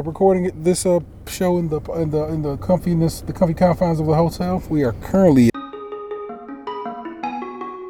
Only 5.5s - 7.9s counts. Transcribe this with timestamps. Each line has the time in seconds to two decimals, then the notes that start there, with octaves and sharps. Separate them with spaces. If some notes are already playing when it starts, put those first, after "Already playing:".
5.54 C#4 D#6
5.73 G#4
5.92 G#4
6.11 G#4
6.29 A#3
6.49 C#4
6.67 G#4 B5
6.85 A#3
7.05 E4
7.23 B3 G#5
7.42 F#4
7.61 F#4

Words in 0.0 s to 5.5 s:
recording it- this uh, show in the in the in the comfiness the comfy confines of the hotel. We are currently